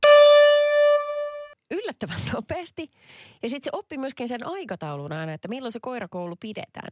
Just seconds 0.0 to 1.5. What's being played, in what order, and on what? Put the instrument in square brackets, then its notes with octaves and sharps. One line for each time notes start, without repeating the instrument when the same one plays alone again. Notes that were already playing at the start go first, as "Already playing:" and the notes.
[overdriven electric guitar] D5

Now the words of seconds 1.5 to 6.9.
yllättävän nopeasti. Ja sitten se oppi myöskin sen aikataulun aina, että milloin se koirakoulu pidetään.